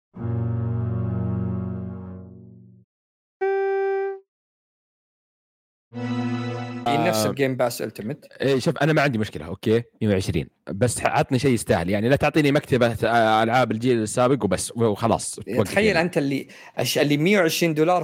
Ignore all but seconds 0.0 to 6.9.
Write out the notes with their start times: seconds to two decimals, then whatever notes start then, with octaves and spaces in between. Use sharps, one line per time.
0.16 F#2 A#2
3.41 G4
5.91 A#2 B3 B5 E6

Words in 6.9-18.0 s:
آه، نفس الجيم باس التيمت إيه شوف أنا ما عندي مشكلة okay؟ 120 بس عطني شيء يستاهل يعني لا تعطيني مكتبة آه، ألعاب الجيل السابق وبس وخلاص تخيل يعني. أنت اللي اللي 120 دولار